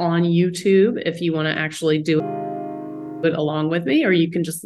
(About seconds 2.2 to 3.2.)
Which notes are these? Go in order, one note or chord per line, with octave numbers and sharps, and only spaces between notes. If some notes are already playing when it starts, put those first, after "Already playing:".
Already playing: C3 D#3 G#3 F4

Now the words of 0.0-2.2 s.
on YouTube if you want to actually do